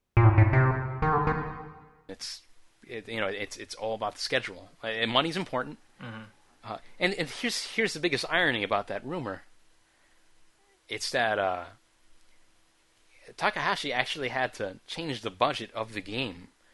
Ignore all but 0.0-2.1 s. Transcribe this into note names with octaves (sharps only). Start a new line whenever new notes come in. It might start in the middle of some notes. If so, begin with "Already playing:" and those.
A#2
A2
A2
C3
D#3
D3
D#3